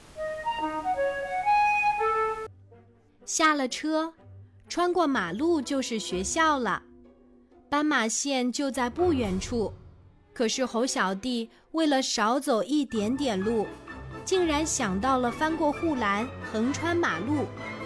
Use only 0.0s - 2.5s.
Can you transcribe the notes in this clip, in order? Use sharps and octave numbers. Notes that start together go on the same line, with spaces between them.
D#5
A#5
D#4
F#5
C#5
F#5
G#5
A4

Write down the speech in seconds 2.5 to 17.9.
下了车，穿过马路就是学校了，斑马线就在不远处。可是猴小弟为了少走一点点路，竟然想到了翻过护栏横穿马路。